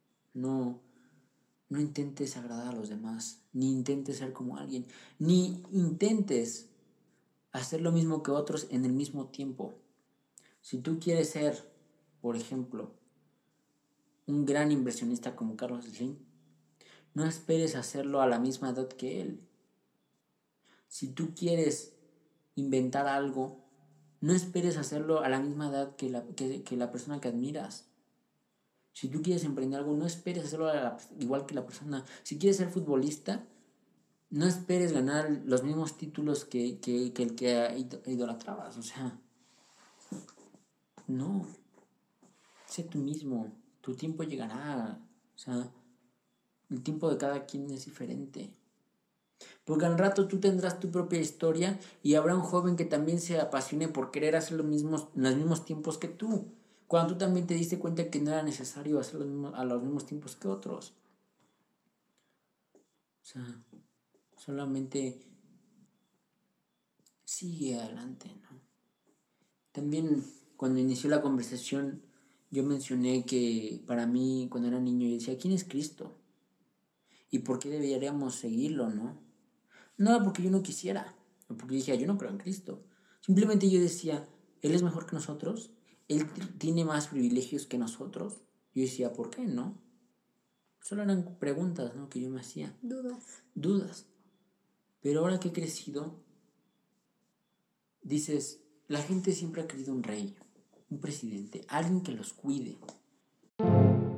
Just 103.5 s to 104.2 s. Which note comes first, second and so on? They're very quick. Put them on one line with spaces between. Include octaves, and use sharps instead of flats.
A3 F3 G#2 C3